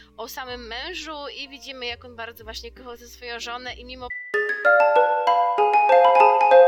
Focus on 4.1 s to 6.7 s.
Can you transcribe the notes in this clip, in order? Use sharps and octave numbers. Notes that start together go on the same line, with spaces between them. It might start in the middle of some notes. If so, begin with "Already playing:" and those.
Already playing: B6
G#4 A6
G#6
D5 F5 F6
A5
B4 A5
F5 B5
G#4 G#5
G#5
C5 F5 A5
B5
G#5
G#4 A5
G#5
C5 F5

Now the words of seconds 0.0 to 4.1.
o samym mężu i widzimy, jak on bardzo właśnie kochał ze swoją żonę i mimo